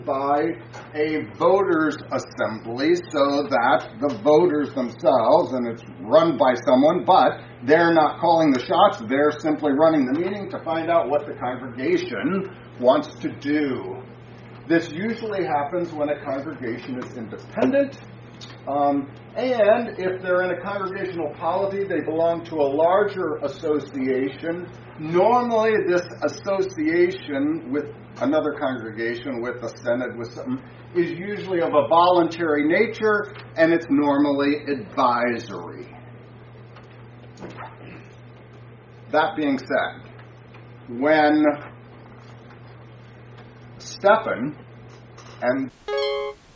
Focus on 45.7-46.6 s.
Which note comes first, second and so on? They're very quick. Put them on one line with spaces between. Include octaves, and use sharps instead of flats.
G#4 C#5 C#6 C6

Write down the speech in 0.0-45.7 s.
by a voters' assembly so that the voters themselves, and it's run by someone, but they're not calling the shots, they're simply running the meeting to find out what the congregation wants to do. This usually happens when a congregation is independent um, and if they're in a congregational polity, they belong to a larger association. Normally, this association with another congregation, with a synod, with something, is usually of a voluntary nature, and it's normally advisory. That being said, when Stephan and